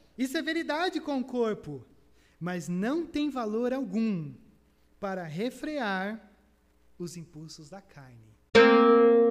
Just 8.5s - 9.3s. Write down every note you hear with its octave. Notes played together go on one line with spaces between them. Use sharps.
A#3 C4